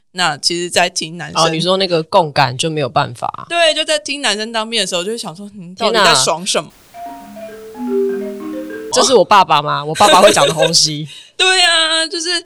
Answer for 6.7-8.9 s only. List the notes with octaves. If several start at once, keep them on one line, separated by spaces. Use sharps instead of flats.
F5
C#4
G#3
E5
A4
B3
G4
G#3
D#5
D#4
C5
A4